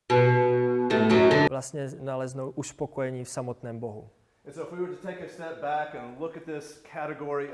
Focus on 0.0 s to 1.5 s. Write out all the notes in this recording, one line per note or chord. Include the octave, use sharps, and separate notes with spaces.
B2
A2 A3
F#2 F#3
D3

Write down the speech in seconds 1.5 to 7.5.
vlastně naleznou uspokojení v samotném Bohu. And so, if we were to take a step back and look at this category